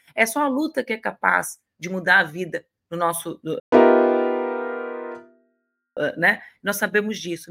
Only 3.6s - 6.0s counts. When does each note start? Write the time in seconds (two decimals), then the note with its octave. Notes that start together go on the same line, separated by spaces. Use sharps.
3.72 B3 D#4 F4 G4 A#4 E5